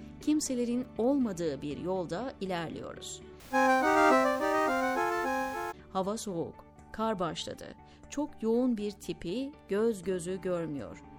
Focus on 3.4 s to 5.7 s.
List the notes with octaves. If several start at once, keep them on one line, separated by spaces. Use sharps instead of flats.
C4 G#5
G5
D#4 G4 F#5
F5
C4 E5
D5
D#4 G4 D5
D#5
C4 F5
F#5
F4 A4 G#5
A5
C4 G#5
F4 A4